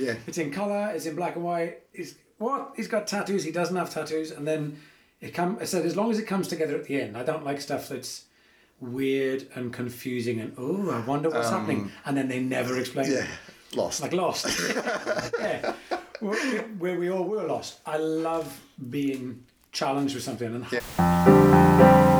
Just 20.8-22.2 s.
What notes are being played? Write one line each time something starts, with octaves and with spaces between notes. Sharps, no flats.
F2
D3 G3 C4 G4
F2
D3 G3 C4 G4